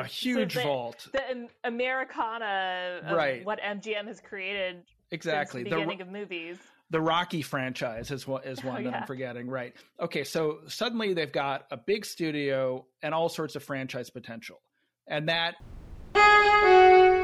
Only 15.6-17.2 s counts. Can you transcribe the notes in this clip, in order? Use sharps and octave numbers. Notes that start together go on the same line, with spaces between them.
G#4
F#4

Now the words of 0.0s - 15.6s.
huge so the, vault. The Americana, right? What MGM has created exactly the beginning the, of movies the Rocky franchise is one is one oh, that yeah. I'm forgetting. Right. Okay. So suddenly they've got a big studio and all sorts of franchise potential, and that